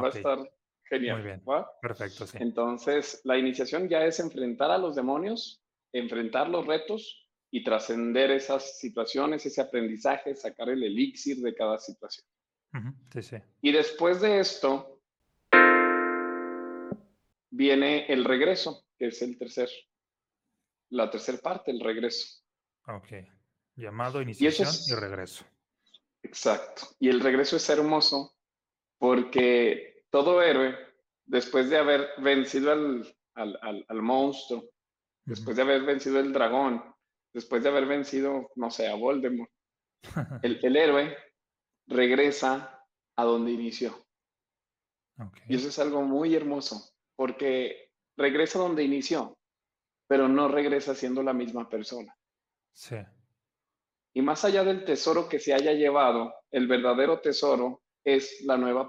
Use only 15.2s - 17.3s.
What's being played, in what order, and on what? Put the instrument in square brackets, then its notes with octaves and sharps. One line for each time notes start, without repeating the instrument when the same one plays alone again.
[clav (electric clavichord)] C4 D#4 F4 A4 A#4 C5